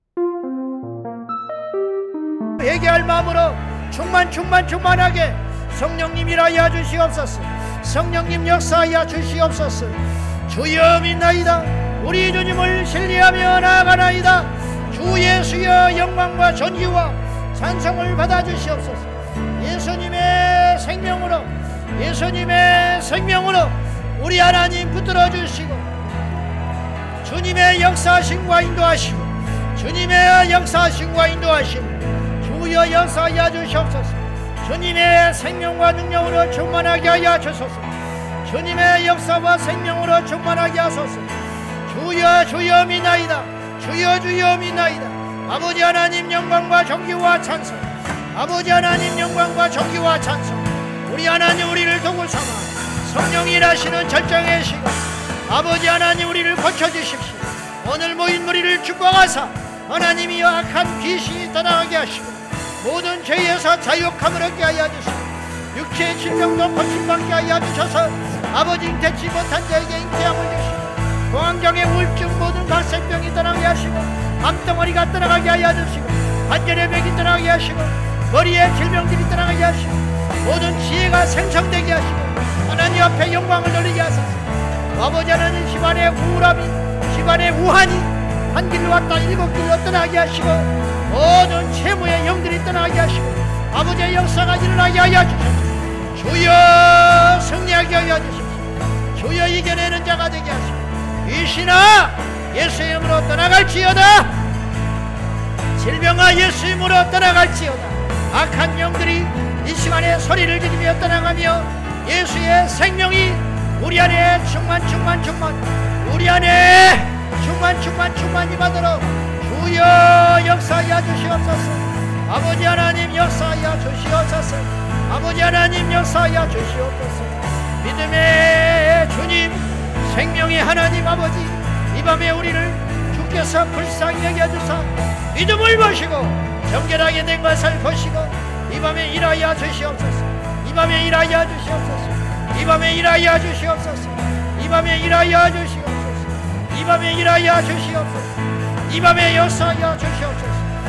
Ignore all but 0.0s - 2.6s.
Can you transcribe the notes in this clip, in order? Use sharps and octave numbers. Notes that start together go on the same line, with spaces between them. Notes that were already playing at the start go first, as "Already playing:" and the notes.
F4
C4
A#2
A#3
E6
D#5
G4
D#4
A3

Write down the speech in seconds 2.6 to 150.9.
회개할 마음으로 충만 충만 충만하게 성령님이라 하여 주시옵소서. 성령님 역사하여 주시옵소서. 주여 믿나이다. 우리 주님을 신뢰하며 나아가나이다. 주 예수여 영광과 존귀와 찬송을 받아 주시옵소서. 예수님의 생명으로 예수님의 생명으로 우리 하나님 붙들어 주시고 주님의 역사하심과 인도하시고 주님의 역사하심과 인도하심 주여 역사하여 주시옵소서. 주님의 생명과 능력으로 충만하게 하여 주소서. 주님의 역사와 생명으로 충만하게 하소서. 주여 주여 미나이다. 주여 주여 미나이다. 아버지 하나님 영광과 존귀와 찬송. 아버지 하나님 영광과 존귀와 찬송 우리 하나님 우리를 도구 삼아 성령이 일하시는 절정의 시간 아버지 하나님 우리를 고쳐주십시오. 오늘 모인 무리를 축복하사 하나님이 악한 귀신이 떠나게 하시고 모든 죄에서 자유함을 얻게 하여 주시고 육체의 질병도 고침받게 하여 주셔서 아버지 잉태치 못한 자에게 잉태함을 주시고 공황장애 우울증 모든 갈색병이 떠나게 하시고 암덩어리가 떠나가게 하여 주시고 관절의 병이 떠나게 하시고 머리의 질병들이 떠나게 하시고 모든 지혜가 생성되게 하시고 하나님 앞에 영광을 돌리게 하소서. 아버지 하나님 집안의 우울함이 집안의 우한이 한 길로 왔다 일곱 길로 떠나게 하시고 모든 채무의 영들이 떠나게 하시고 아버지의 역사가 일어나게 하여 주십시오 주여 승리하게 하여 주십시오 주여 이겨내는 자가 되게 하시고 이신아 예수 이름으로 떠나갈지어다. 질병아 예수 이름으로 떠나갈지어다 악한 영들이 이 시간에 소리를 지르며 떠나가며 예수의 생명이 우리 안에 충만 충만 충만 우리 안에 충만 충만 충만이 받도록 주여 역사하여 주시옵소서. 아버지 하나님 역사하여 주시옵소서. 아버지 하나님 역사하여 주시옵소서. 믿음의 주님 생명의 하나님 아버지 이 밤에 우리를 주께서 불쌍히 여겨주사 믿음을 보시고 정결하게 된 것을 보시고 이 밤에 일하여 주시옵소서 이 밤에 일하여 주시옵소서 이 밤에 일하여 주시옵소서 이 밤에 일하여 주시옵소서 이 밤에 일하여 주시옵소서 이 밤에 역사하여 주시옵소서